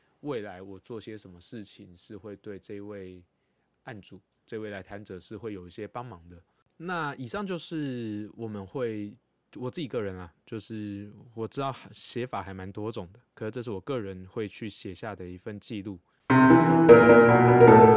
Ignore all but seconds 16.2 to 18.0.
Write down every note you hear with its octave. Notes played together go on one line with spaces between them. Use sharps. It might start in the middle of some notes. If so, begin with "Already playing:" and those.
C3
E3
E3
A#2 A#4
A#2
B2
B2
A#4
A2 A4